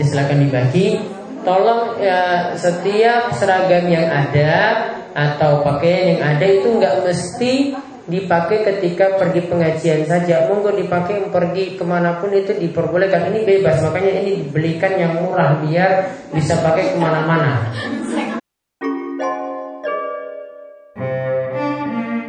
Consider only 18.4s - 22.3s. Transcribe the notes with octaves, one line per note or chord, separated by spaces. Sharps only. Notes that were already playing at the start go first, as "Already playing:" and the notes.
C#4 F4 G4 A4 A#5 C#6
C5 D#5 F#5 G#5 A5 C6
G#4 B4 D5 D#5
C3
D4
A#3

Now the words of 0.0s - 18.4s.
silakan dibagi. Tolong ya setiap seragam yang ada atau pakaian yang ada itu nggak mesti dipakai ketika pergi pengajian saja. Monggo dipakai pergi ke mana pun itu diperbolehkan. Ini bebas makanya ini dibelikan yang murah biar bisa pakai ke mana-mana.